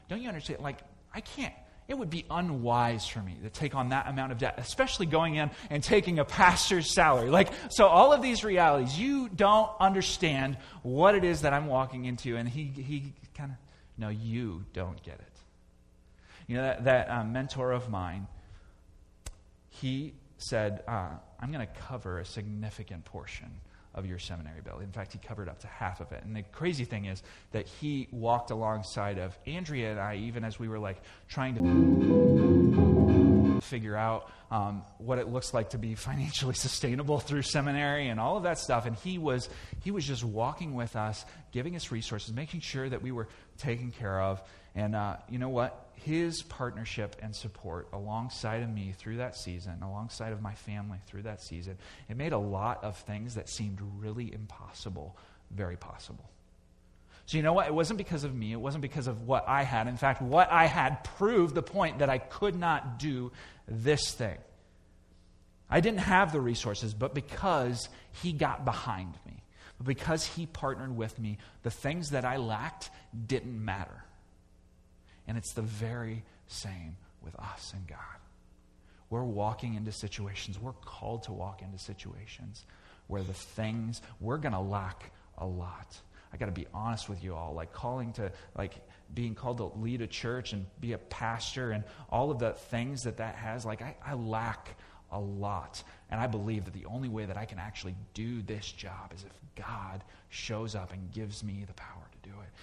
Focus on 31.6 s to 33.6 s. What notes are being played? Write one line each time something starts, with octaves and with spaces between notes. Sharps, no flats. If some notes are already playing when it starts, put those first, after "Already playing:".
Already playing: F2
C#3 E3
G2
E3 G#3 B3
F#1
F2 C#3 F3
E1
E2 B2
G#1
F#2 C#3
E1